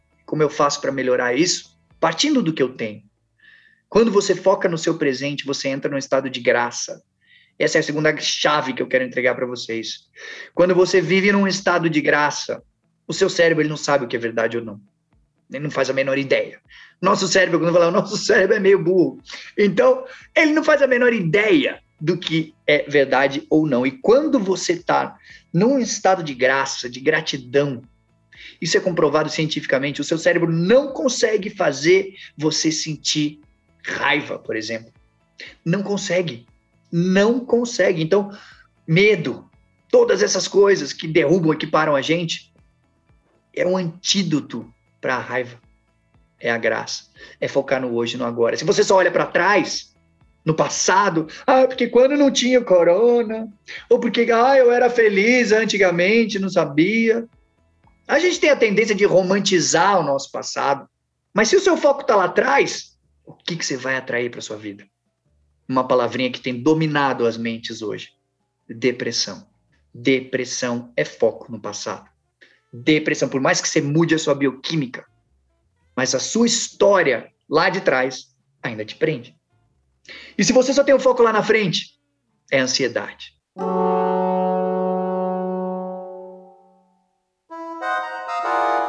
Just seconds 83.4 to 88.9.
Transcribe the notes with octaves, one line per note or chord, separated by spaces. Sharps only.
F#3 G4 A4 C#5
E4
C5 D#5 F#5
A#5
F5 A#5 D#6 E6
E4 F4 G#4 A#4 D5 F#5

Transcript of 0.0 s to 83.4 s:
Como eu faço para melhorar isso? partindo do que eu tenho. Quando você foca no seu presente, você entra num estado de graça. Essa é a segunda chave que eu quero entregar para vocês. Quando você vive num estado de graça, o seu cérebro ele não sabe o que é verdade ou não. Ele não faz a menor ideia. Nosso cérebro, quando eu falar, o nosso cérebro é meio burro. Então, ele não faz a menor ideia do que é verdade ou não. E quando você está num estado de graça, de gratidão, isso é comprovado cientificamente. O seu cérebro não consegue fazer você sentir raiva, por exemplo. Não consegue. Não consegue. Então, medo, todas essas coisas que derrubam e que param a gente, é um antídoto para a raiva. É a graça. É focar no hoje, no agora. Se você só olha para trás, no passado, ah, porque quando não tinha corona, ou porque ah, eu era feliz antigamente, não sabia. A gente tem a tendência de romantizar o nosso passado, mas se o seu foco está lá atrás, o que, que você vai atrair para sua vida? Uma palavrinha que tem dominado as mentes hoje: depressão. Depressão é foco no passado. Depressão, por mais que você mude a sua bioquímica, mas a sua história lá de trás ainda te prende. E se você só tem o foco lá na frente, é ansiedade.